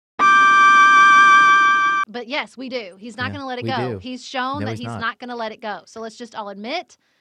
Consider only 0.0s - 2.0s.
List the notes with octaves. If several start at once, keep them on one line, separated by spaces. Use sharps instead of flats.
D6 G6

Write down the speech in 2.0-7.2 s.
But yes, we do. He's not Yeah, going to let it go. do. He's shown No, that he's he's not. not, going to let it go. So let's just all admit